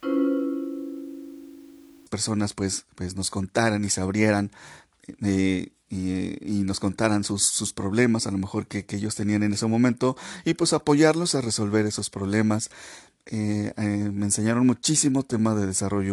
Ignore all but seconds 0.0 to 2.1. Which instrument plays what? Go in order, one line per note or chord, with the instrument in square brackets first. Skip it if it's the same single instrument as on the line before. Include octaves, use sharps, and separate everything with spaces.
[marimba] C#4 E4 F4 B4 C5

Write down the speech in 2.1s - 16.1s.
personas pues, pues nos contaran y se abrieran eh, y, nos contaran sus, sus problemas, a lo mejor que, que, ellos tenían en ese momento, y pues apoyarlos a resolver esos problemas. Eh, eh, me enseñaron muchísimo tema de desarrollo